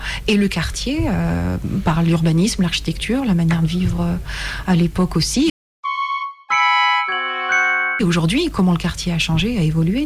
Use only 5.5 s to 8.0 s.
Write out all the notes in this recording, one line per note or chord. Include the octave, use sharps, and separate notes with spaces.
C6 C#6
G#5 B5 E6 C#7 D7
C4 F#4 G#6 F#7
F#6 G6 C#7